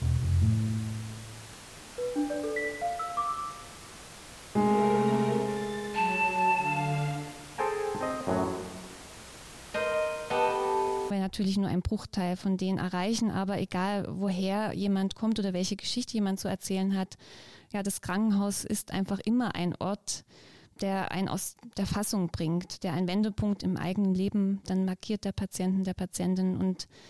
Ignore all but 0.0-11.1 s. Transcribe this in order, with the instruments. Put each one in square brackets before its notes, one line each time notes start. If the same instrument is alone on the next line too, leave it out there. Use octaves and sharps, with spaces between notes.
[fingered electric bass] E1
F1
A2
[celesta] B4
D4
D5
A4
B6
F5
E6
D6
[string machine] C3 A3 A#4 [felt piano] G#3
[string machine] A6
[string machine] F#3 [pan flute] A5
[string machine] D3 F5
[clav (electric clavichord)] G#4 A4 C5 G5 G#5 A#5
C4 D#5
F#2 A2 F#3
[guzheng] A#4 C5 D#5
[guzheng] B3 [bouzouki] G4 A4 D#5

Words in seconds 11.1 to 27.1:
wir natürlich nur einen Bruchteil von denen erreichen, aber egal woher jemand kommt oder welche Geschichte jemand zu erzählen hat, ja, das Krankenhaus ist einfach immer ein Ort, der einen aus der Fassung bringt, der einen Wendepunkt im eigenen Leben dann markiert der Patienten, der Patientin. Und